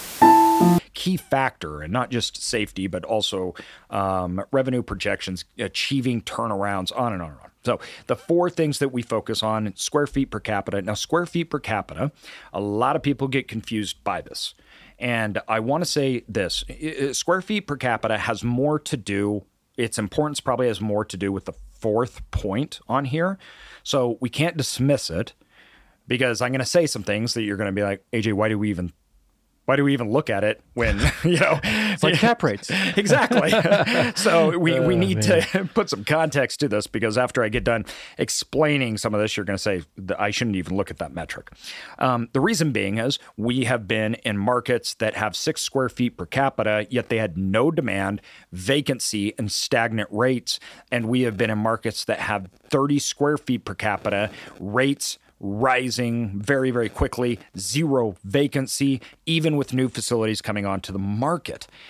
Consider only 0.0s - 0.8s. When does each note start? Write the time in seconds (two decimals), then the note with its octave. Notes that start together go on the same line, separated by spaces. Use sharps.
0.22 E4 A5
0.60 F3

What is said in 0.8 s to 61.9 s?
key factor, and not just safety, but also um, revenue projections, achieving turnarounds, on and on and on. So the four things that we focus on: square feet per capita. Now, square feet per capita, a lot of people get confused by this. And I want to say this square feet per capita has more to do, its importance probably has more to do with the fourth point on here. So we can't dismiss it because I'm going to say some things that you're going to be like, AJ, why do we even why do we even look at it when you know? It's like cap rates. Exactly. So we, oh, we need man. to put some context to this because after i get done explaining some of this you're going to say i shouldn't even look at that metric. Um, the reason being is we have been in markets that have six square feet per capita yet they had no demand vacancy and stagnant rates. And we have been in markets that have 30 square feet per capita rates rising very, very quickly, zero vacancy, even with new facilities coming onto the market.